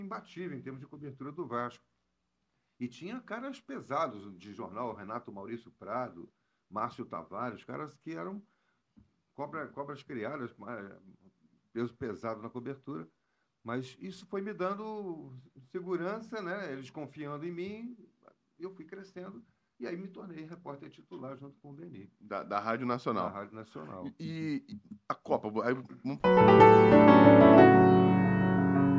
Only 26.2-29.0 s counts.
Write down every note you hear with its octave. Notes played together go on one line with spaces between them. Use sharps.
F#3 B4
A2 A4
G4
A2 A4
F#3
A2 D4
F#3 C#4
A2 D4
A2 E4
E4
C#3 F#4
F#3
F#3
F#3
C#3
F#3
C#3
C#3